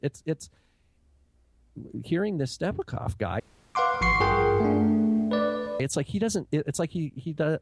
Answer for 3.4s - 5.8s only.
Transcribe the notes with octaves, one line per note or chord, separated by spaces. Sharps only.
B4 F5 F#5 C6 D6
G#1 F3 C6 C#6 C7
G2 F4 G#4 A#4 F#5 G5
A3 D4
B4 D5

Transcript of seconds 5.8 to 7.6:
It's like he doesn't. It's like he he does.